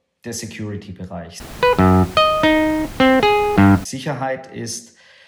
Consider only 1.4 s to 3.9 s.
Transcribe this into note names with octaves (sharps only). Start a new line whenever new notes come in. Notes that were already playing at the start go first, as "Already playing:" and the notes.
B4
F#2
D#5
D#4
C4
G#4
G2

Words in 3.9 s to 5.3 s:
Sicherheit ist